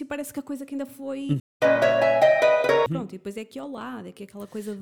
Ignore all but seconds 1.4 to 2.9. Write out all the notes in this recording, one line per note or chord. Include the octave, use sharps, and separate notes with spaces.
A#2 G3 C#4 B4 D#5
C#5 E5
E5 G#5
D#5 G5
B4 D#5
B4
A#4 C#5